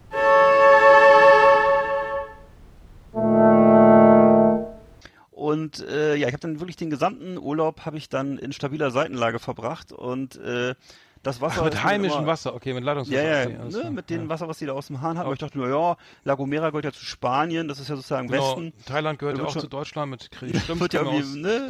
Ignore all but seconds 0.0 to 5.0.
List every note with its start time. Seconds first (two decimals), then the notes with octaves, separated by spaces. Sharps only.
0.15 A4 C#5
3.16 A#2 D#3 A3